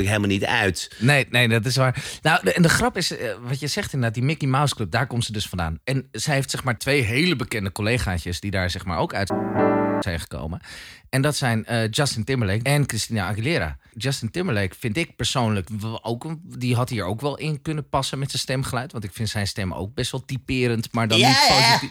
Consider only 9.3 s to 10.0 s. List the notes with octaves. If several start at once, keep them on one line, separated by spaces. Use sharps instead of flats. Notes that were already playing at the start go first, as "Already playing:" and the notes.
Already playing: B1 A2 G3
B1 A2 G3 D4 A4